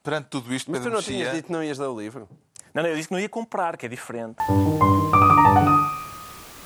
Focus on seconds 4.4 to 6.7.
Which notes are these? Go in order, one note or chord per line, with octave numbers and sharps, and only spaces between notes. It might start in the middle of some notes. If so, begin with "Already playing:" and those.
Already playing: A5
G2
D#3
G2 C6
D#3
G2 D6
D#6
D3 D6
A#5
G2 A5
F#5
D3
D#6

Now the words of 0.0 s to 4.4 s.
Perante tudo isto, Mas tu Pedro não tinhas dito que não ias ler o livro? Não, não, eu disse que não ia comprar, que é diferente.